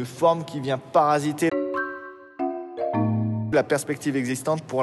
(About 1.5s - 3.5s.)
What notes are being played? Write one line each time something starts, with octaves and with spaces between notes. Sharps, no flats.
D4 F#4 C#5
C6 C#6 E6 G6
C#4 F4 E5 F#5
A#4 D5 D#5 F5
A2 A3 B3 D#4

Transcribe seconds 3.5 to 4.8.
la perspective existante pour